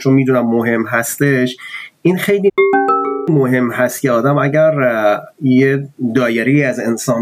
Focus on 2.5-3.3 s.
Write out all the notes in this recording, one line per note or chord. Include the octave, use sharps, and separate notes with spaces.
G4
C#4
A#4
G#4